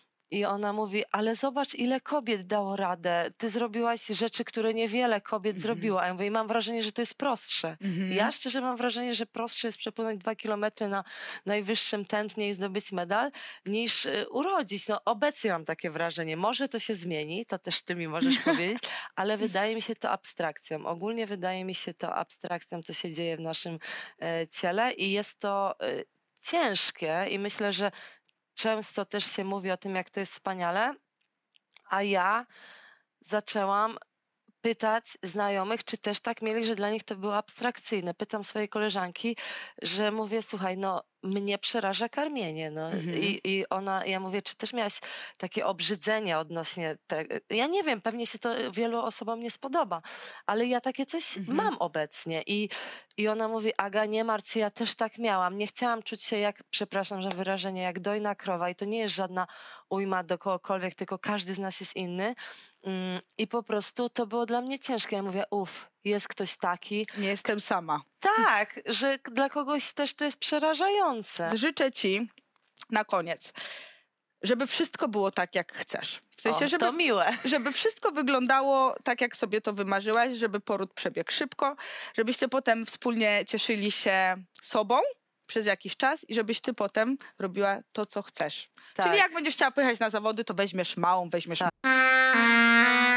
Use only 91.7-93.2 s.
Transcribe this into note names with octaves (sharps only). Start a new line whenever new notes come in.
C4
A#3
B3